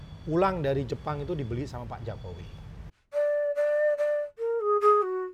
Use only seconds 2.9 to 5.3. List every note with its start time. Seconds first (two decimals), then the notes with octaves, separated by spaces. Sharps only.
3.13 D5
3.55 D5
3.97 D5
4.38 A#4
4.60 G#4
4.81 G#4
5.02 F#4